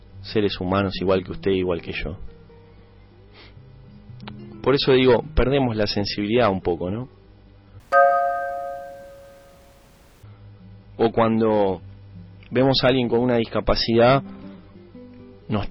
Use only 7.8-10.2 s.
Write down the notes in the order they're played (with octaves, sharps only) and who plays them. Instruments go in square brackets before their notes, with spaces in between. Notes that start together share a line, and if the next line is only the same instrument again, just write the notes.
[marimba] C#5 F5 D#6 G6